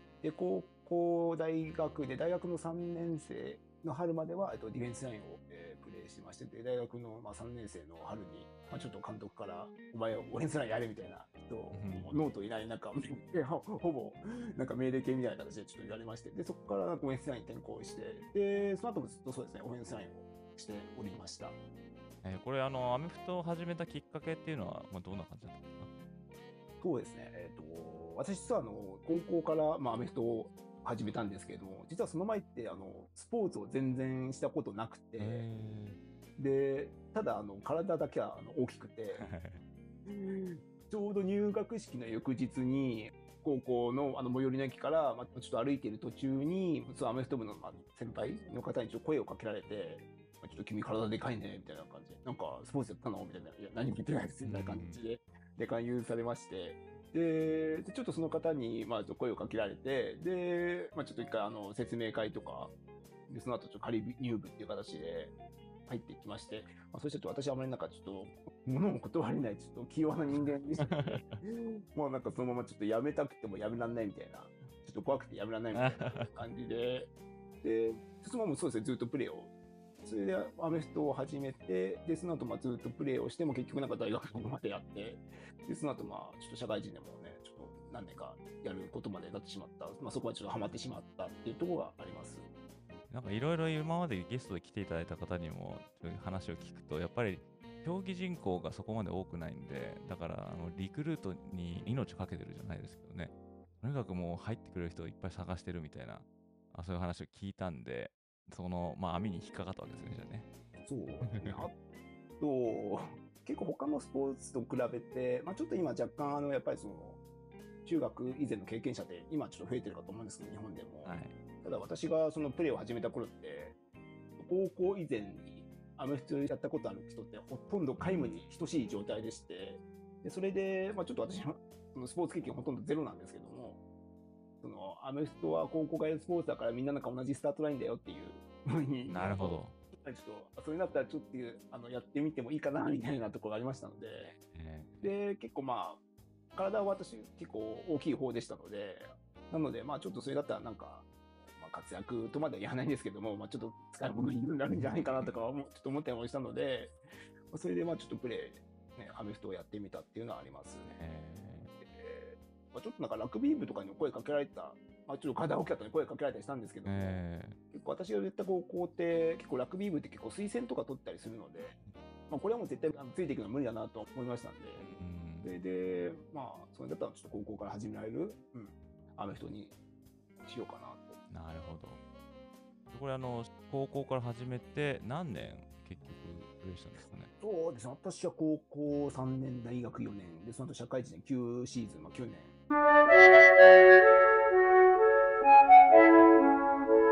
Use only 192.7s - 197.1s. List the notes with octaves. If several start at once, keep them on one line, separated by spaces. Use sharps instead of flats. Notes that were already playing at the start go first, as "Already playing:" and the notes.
Already playing: D4
D5
F#4 C#5 E5
E5
F#4 C#5
A4 C#5
F#4
A4 C#5
C#4 G#5
F#5
E4 A4 C#5 E5
C#4
E4 A4 C#5